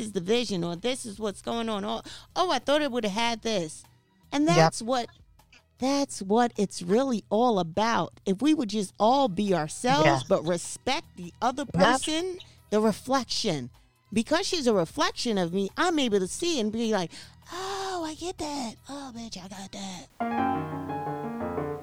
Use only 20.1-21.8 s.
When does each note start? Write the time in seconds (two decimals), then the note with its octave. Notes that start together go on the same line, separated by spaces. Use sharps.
20.20 A#3 F5
20.31 G#5
20.37 F#2 G5
20.54 D#3
20.72 F#2
20.89 D3 G#5
21.06 D3
21.23 A#3
21.40 F2
21.57 D3